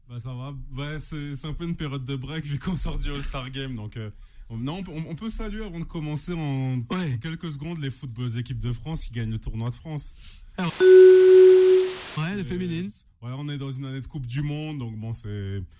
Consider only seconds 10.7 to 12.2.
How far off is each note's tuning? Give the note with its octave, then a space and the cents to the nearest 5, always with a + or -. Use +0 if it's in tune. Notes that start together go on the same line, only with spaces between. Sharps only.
F#4 +10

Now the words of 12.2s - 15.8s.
ouais, les féminines. Ouais, on est dans une année de Coupe du Monde, donc bon, c'est